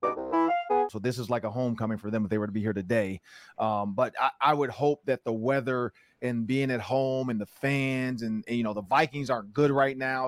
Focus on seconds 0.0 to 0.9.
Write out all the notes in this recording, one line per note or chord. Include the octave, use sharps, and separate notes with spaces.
C#2 G2 B2 D#4 D6
C2
E3 E4
F5
B3 G#4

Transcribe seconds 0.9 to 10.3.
So this is like a homecoming for them if they were to be here today. Um, but I, I, would hope that the weather and being at home and the fans and, and, you know the Vikings aren't good right now.